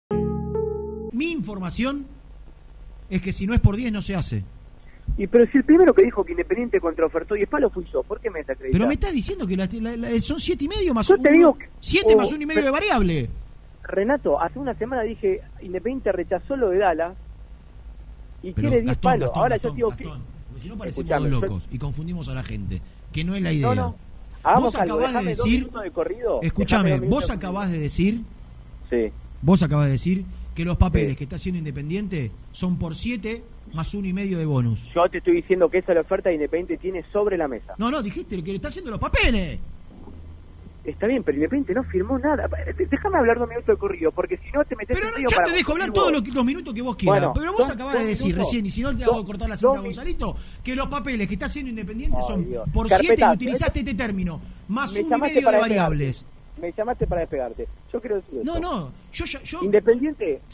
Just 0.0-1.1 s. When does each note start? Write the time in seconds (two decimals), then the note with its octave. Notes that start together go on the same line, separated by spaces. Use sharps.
0.11 D2 C#3 F3 A3 G#4
0.55 A4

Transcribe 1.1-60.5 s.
mi información es que si no es por 10 no se hace. Y pero si el primero que dijo que Independiente contraofertó y Espalo fui yo, ¿por qué me desacreditas? Pero me estás diciendo que la- la- la- son 7 y medio más Yo te uno- digo que- 7 oh, más 1 y medio pero- de variable. Renato, hace una semana dije, Independiente rechazó lo de Dallas y Pero, quiere 10 Gastón, palos. Ahora Gastón, yo digo porque si no parecemos yo- locos y confundimos a la gente, que no es la idea. No, no. Hagamos Vos algo, acabás de decir, de corrido. escúchame, vos acabás de decir, Sí. vos acabás de decir que los papeles Sí. que está haciendo Independiente son por 7 más uno y medio de bonus. Yo te estoy diciendo que esa es la oferta que Independiente tiene sobre la mesa. No, no, dijiste que le está haciendo los papeles. Está bien, pero Independiente no firmó nada. Déjame hablar dos minutos de corrido, porque si no te metes Pero en no, yo te dejo hablar todos los, los minutos que vos quieras. Bueno, pero vos acabás de decir minutos. recién, y si no te hago cortar la cinta Gonzalito, que los papeles que está haciendo Independiente son Dios. por 7 y utilizaste este término, más uno y medio de para variables. Me llamaste para despegarte. Yo quiero decir No, esto. no, yo, yo, yo Independiente, Sí.